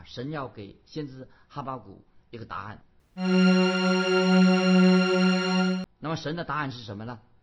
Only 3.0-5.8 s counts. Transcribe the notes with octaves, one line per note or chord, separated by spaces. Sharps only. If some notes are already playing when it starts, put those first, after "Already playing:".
F#3 F6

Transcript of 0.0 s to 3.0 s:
神要给先知哈巴古一个答案。